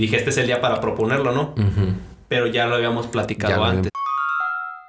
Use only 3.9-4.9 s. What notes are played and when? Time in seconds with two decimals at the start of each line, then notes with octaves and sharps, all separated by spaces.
3.95 C#6
4.06 D#6
4.18 F6
4.29 E6
4.40 F#5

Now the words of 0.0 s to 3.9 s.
dije, este es el día para proponerlo, ¿no? Pero ya lo habíamos platicado Ya lo antes.